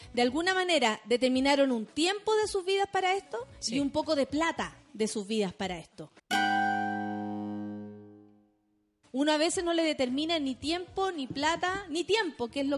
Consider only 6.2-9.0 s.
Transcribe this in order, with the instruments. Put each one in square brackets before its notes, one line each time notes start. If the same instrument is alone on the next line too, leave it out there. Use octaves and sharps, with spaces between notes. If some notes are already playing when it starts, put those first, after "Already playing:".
[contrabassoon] G#2 [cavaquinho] F#5 G5 B5